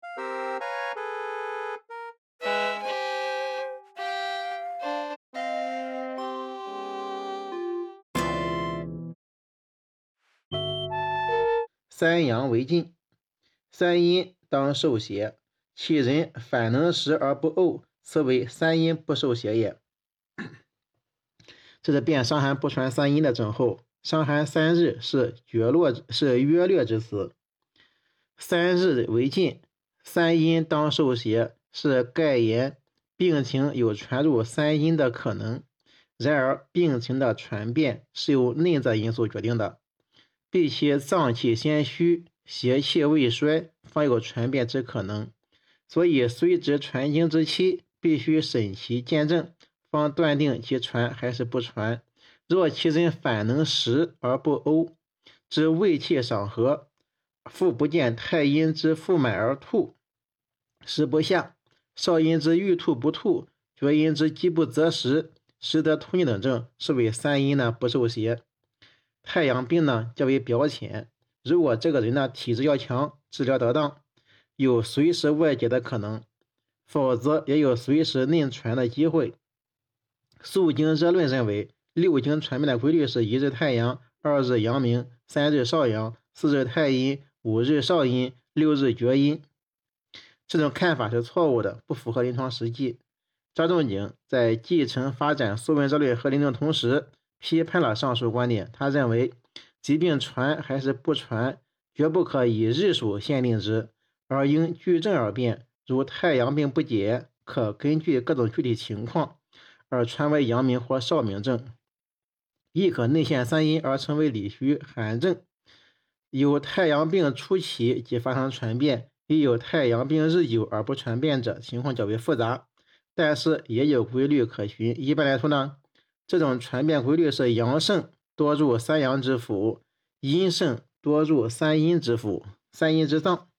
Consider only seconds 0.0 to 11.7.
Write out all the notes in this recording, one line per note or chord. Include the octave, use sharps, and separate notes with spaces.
F5
C4 G4 A#4 C5 E6
B4 C#5 F5 G#5 A#5 C#6
G#4 A4 B4
A#4
G#3 B4 E5
G4 C5 G#5
G4 F5 G5
D4 C5
C4 D#5 F5
G4 C6
G#3 B3 C#4
F4
C#2 B2 E3 C4 F4 D5 E5 C6
G1 F#4 E5 G7
A5
A#4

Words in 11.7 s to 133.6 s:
三阳为尽，三阴当受邪。其人反能食而不呕，此为三阴不受邪也。这是辨伤寒不传三阴的症候。伤寒三日是绝落，是约略之词。三日为尽，三阴当受邪，是盖言病情有传入三阴的可能。然而病情的传变是由内在因素决定的，必其脏气先虚，邪气未衰，方有传变之可能。所以，虽知传经之期，必须审其见证，方断定其传还是不传。若其人反能食而不呕，知胃气尚和，腹不见太阴之腹满而吐，食不下；少阴之欲吐不吐，厥阴之饥不择食，食得吐逆等症，是为三阴呢不受邪。太阳病呢较为表浅，如果这个人呢体质要强，治疗得当，有随时外解的可能，否则也有随时内传的机会。《素经热论》认为，六经传变的规律是一日太阳，二日阳明，三日少阳，四日太阴。五日少阴，六日厥阴，这种看法是错误的，不符合临床实际。张仲景在继承发展《素问热论》和临证同时，批判了上述观点。他认为，疾病传还是不传，绝不可以日数限定之，而应据症而变。如太阳病不解，可根据各种具体情况而传为阳明或少明症，亦可内陷三阴而成为里虚寒症。有太阳病初期即发生传变，也有太阳病日久而不传变者，情况较为复杂，但是也有规律可循。一般来说呢，这种传变规律是阳盛多入三阳之府，阴盛多入三阴之府、三阴之脏。